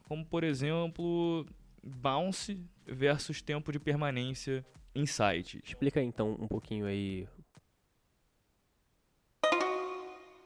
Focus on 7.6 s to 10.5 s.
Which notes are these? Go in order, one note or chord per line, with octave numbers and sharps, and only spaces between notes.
D#5
F4
F#4